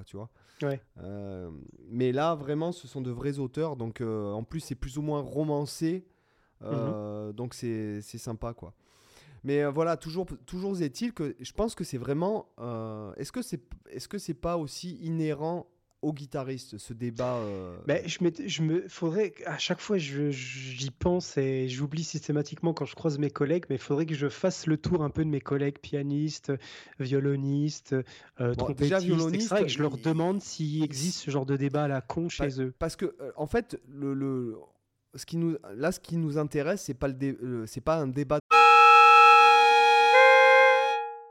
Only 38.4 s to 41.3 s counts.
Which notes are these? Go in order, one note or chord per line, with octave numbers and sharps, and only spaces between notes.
A#4 G#5 E6
C5